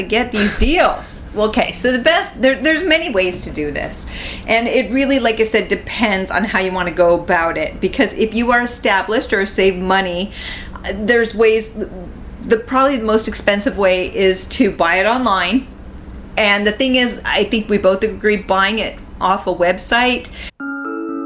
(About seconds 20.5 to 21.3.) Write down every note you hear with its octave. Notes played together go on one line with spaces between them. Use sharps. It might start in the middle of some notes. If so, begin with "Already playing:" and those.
C#4 F6
E4 A4 E6
C#4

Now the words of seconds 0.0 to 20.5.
get these deals? Well, okay, so the best, there, there's many ways to do this. And it really, like I said, depends on how you want to go about it. Because if you are established or save money, there's ways, the probably the most expensive way is to buy it online. And the thing is, I think we both agree buying it off a website,